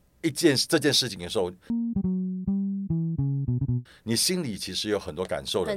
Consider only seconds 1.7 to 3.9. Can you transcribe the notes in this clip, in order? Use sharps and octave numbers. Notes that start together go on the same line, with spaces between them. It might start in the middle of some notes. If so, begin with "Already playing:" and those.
Already playing: A#3
G3
F#3
G3
E3
C#3
B2
C#3
B2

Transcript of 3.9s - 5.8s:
你心里其实有很多感受的。